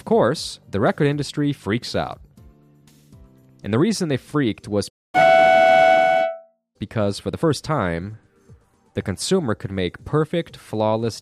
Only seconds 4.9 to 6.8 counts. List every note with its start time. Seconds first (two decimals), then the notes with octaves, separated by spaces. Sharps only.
5.15 E5 F#5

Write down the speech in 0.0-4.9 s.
course, the record industry freaks out. And the reason they freaked was